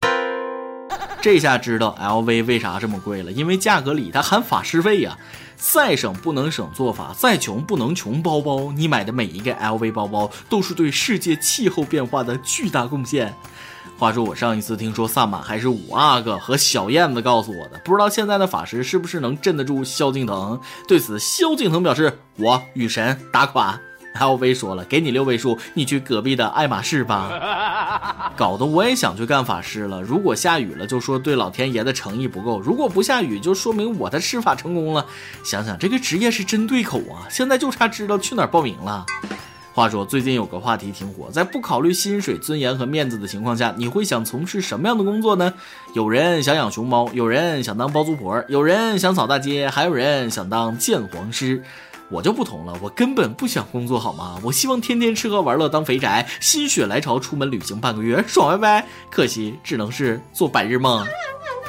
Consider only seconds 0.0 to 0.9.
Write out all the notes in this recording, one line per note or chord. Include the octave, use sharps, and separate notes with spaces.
C4 F4 A#4 B4 G5